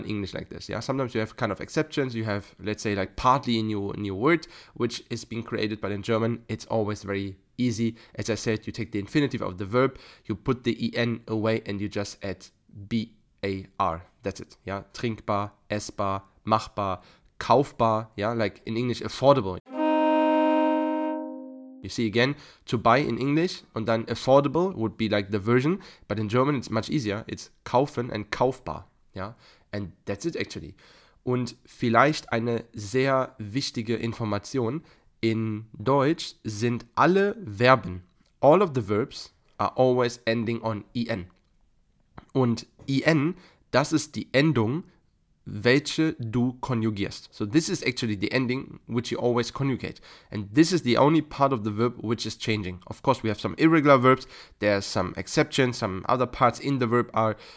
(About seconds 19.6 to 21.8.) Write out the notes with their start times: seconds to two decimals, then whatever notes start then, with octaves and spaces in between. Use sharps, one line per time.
19.71 C4 D#4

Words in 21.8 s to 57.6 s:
You see again, to buy in English, and then affordable would be like the version, but in German it's much easier. It's kaufen and kaufbar. Yeah, and that's it actually. Und vielleicht eine sehr wichtige Information. In Deutsch sind alle Verben, all of the verbs, are always ending on en. Und en, das ist die Endung welche du konjugierst. So this is actually the ending which you always conjugate. And this is the only part of the verb which is changing. Of course, we have some irregular verbs. There's some exceptions. Some other parts in the verb are